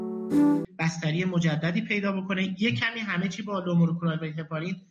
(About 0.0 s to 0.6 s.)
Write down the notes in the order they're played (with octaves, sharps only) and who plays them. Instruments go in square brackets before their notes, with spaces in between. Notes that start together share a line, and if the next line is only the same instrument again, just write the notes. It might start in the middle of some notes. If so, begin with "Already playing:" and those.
Already playing: [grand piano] F#3 A3
[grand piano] E3 G3 [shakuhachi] D4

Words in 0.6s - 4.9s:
بستری مجددی پیدا بکنه. یه کمی همه چی با low molecular weight heparin